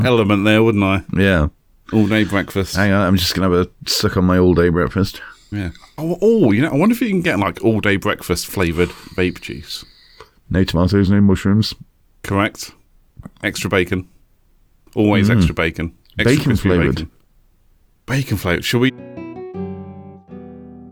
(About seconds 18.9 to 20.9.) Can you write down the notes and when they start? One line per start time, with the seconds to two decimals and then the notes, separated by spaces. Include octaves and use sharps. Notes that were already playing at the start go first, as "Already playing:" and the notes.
Already playing: B2 A3
18.98 C#4
19.17 E4
19.36 F#4
19.54 F#2 D3 G3 G4
20.28 E2 B2 G3 B3